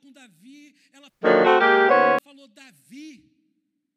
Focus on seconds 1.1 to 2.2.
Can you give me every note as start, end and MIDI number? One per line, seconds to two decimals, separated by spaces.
1.23 1.42 50
1.23 1.42 51
1.23 1.42 53
1.23 1.42 54
1.23 1.42 58
1.45 1.57 57
1.45 1.57 60
1.45 1.57 66
1.60 1.88 56
1.60 1.88 58
1.60 1.88 67
1.89 2.16 39
1.89 2.16 59
1.89 2.16 61
1.89 2.16 72
1.89 2.16 73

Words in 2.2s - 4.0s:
falou: Davi,